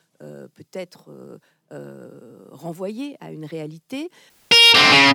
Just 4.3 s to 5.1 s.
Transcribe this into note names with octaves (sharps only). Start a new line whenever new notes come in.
A#4
D3 C4
C#3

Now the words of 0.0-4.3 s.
peut-être renvoyer à une réalité.